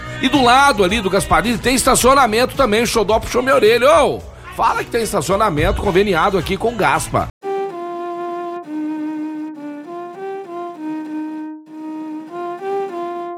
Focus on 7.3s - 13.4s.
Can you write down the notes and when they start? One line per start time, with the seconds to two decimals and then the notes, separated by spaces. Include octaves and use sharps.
7.44 G4
7.74 F4
8.66 D#4
9.57 D4
9.88 F4
10.19 G4
10.49 F4
10.79 D#4
11.10 D#4
11.71 D#4
12.32 F4
12.63 G4
12.93 F4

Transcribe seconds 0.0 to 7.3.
E do lado ali do Gasparini tem estacionamento também, o Xodó puxou minha orelha, ô! Fala que tem estacionamento conveniado aqui com o Gaspa.